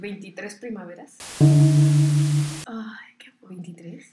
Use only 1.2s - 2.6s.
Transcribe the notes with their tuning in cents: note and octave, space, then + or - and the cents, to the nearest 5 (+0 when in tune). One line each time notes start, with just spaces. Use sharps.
D3 +0 D#4 +35